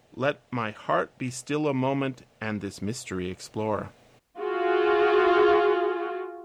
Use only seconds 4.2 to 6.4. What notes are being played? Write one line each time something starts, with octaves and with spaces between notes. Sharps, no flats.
F4 F#4 G#4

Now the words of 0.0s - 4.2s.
Let my heart be still a moment, and this mystery explore.